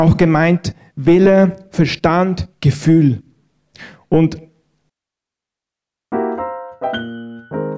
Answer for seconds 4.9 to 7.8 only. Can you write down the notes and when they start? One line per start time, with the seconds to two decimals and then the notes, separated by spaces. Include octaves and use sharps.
6.12 A#3 E4 F#4 G4 A#4
6.38 C5 F5 A#5 E6
6.81 B4 D#5 E5 G5
6.93 A#2 F#6 G7
7.51 D#3 G#3 C4 A#4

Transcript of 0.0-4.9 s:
auch gemeint Wille, Verstand, Gefühl. Und